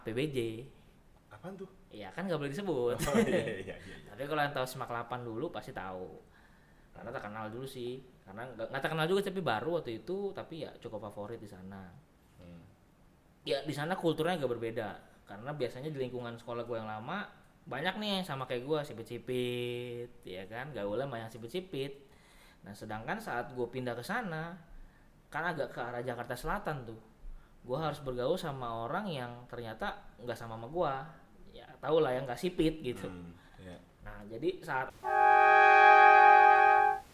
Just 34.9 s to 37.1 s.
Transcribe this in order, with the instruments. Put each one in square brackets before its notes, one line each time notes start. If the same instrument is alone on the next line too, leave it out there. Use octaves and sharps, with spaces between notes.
[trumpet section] F#4 G#4 D#5 G5 G#5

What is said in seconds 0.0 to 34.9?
PBJ apaan tuh Iya kan nggak boleh disebut oh iya iya iya, iya. Tapi kalau yang tahu Semak 8 dulu pasti tahu. Karena terkenal dulu sih. Karena nggak terkenal juga tapi baru waktu itu tapi ya cukup favorit di sana. Ya di sana kulturnya agak berbeda. Karena biasanya di lingkungan sekolah gue yang lama banyak nih yang sama kayak gue sipit-sipit, ya kan? Gaulan banyak sipit-sipit. Nah sedangkan saat gue pindah ke sana, kan agak ke arah Jakarta Selatan tuh. Gue harus bergaul sama orang yang ternyata nggak sama sama gue. Ya tau lah yang nggak sipit gitu. Hmm, ya. Nah, jadi saat